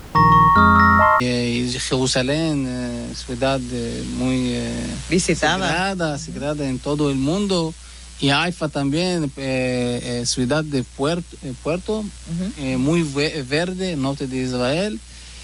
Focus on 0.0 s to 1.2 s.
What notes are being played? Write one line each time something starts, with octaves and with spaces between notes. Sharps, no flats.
A#1 D#3 A#5 C#6 A#6
C#6
F2 G#3 D#6 F6
E6 A#6
D#5 A5 C6